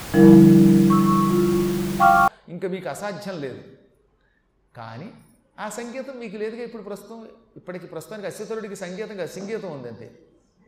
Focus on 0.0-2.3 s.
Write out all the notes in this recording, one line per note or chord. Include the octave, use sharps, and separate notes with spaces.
D3 F3 G3 D4 E4 A#4
C#6 E6
F4
F5 G5 C#6 D6 F6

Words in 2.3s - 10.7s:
ఇంకా మీకు అసాధ్యం లేదు. కానీ ఆ సంగీతం మీకు లేదుగా ఇప్పుడు ప్రస్తుతం? ఇప్పటికి ప్రస్తుతానికి అశ్వతరుడికి సంగీతంగా సంగీతం ఉందంతే.